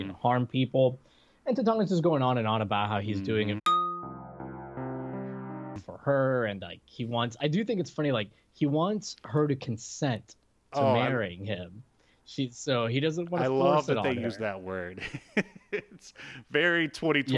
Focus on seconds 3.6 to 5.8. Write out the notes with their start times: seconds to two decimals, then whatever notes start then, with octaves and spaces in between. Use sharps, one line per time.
3.66 F3 D#6
4.03 C2
4.40 C2
4.77 C3
5.13 G3
5.50 D#4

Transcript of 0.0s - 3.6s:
you know harm people. And Tatanga's just going on and on about how he's doing Mm-hmm.